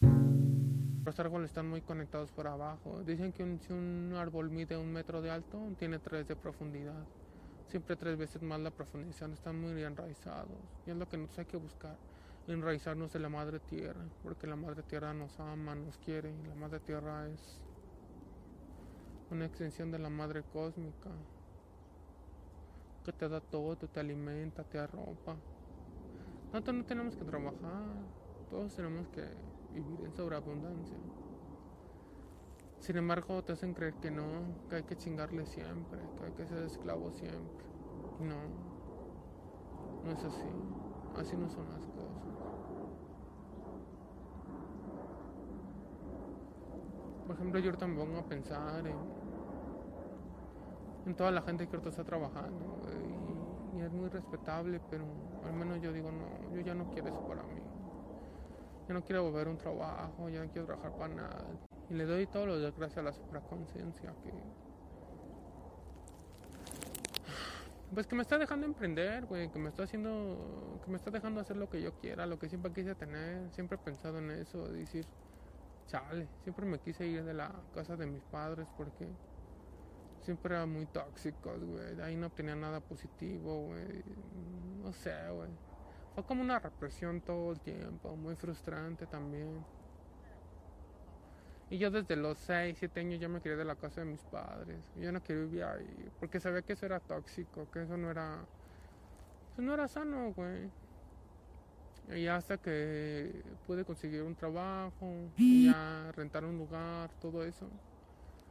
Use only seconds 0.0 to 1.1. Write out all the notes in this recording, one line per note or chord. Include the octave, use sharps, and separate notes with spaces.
A#2 C#3